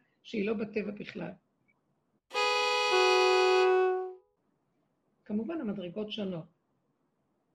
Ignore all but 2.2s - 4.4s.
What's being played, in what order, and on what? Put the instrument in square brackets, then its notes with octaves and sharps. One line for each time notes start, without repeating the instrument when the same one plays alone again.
[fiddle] G#4 B4
[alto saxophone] F#4